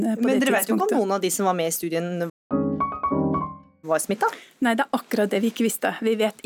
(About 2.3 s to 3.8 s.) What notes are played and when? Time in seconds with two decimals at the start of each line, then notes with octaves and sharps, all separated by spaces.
2.51 F2 D#3 G#3 C#4 D#6
2.80 C#6
2.92 D#6
3.03 C#6
3.11 F2 D#3 G3 C#4
3.34 C#6
3.41 C6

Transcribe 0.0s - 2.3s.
eh, på Men det dere vet jo ikke om noen av de som var med i studien